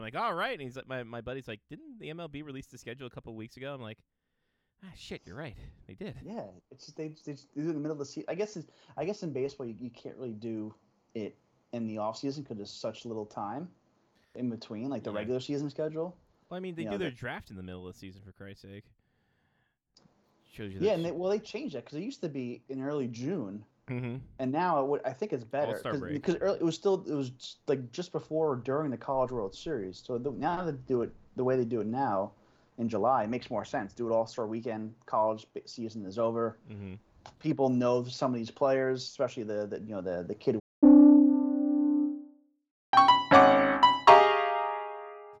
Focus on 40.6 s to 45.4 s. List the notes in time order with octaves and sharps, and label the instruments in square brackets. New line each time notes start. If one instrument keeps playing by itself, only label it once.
[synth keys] C4 D4
[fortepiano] G5 C#6
B5
G#1 C#4 F#5 D6
B5
G4 G#4 D#5 F5 A#5 C#6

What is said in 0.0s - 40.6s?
I'm like, all right. And he's like, my, my buddy's like, didn't the MLB release the schedule a couple of weeks ago? I'm like, ah, shit, you're right. They did. Yeah, it's just they, they just do it in the middle of the season. I guess it's, I guess in baseball you, you can't really do it in the off season because there's such little time in between, like the Yeah. regular season schedule. Well, I mean, they You do know, their the- draft in the middle of the season, for Christ's sake. Shows you Yeah, and they, well they changed that because it used to be in early June, hmm and now it would, I think it's better because early, it was still it was like just before or during the College World Series. So the, now they do it the way they do it now in July, it makes more sense. Do it All Star Weekend, college season is over. hmm people know some of these players, especially the, the you know the the kid who